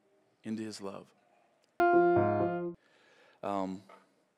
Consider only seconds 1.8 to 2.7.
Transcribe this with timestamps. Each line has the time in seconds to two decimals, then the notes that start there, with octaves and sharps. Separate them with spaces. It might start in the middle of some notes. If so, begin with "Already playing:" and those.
Already playing: F4
1.93 F3
2.16 G#2
2.40 F3